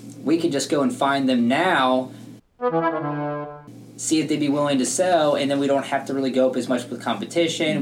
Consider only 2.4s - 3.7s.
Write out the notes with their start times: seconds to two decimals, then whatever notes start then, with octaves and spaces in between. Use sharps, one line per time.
2.62 B3
2.71 E3
2.81 E4
2.90 D#3
3.00 D3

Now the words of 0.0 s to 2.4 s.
we could just go and find them now,